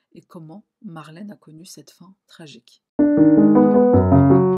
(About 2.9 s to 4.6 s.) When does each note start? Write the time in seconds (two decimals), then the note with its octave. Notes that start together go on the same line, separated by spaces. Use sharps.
2.99 D4
3.17 D#3
3.37 G#3
3.55 B3
3.74 B3
3.93 F#2
4.12 C#3
4.30 F#3